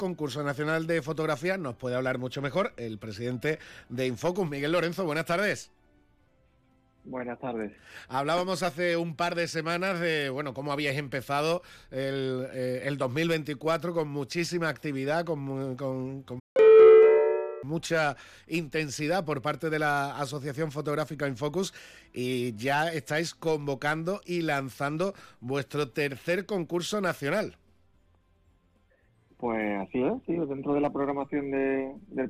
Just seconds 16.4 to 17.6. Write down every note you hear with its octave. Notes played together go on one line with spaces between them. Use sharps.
A4 C5
F#4
A#4 D5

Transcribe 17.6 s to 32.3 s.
mucha intensidad por parte de la Asociación Fotográfica Infocus y ya estáis convocando y lanzando vuestro tercer concurso nacional. Pues así es, sí, dentro de la programación del